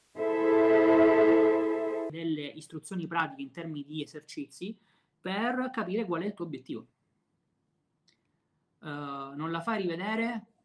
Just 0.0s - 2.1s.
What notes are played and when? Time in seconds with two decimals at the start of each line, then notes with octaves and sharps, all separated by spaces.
0.19 E4 G#4 A4 C5 E5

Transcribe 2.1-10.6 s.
delle istruzioni pratiche in termini di esercizi per capire qual è il tuo obiettivo. Uh, non la fai rivedere?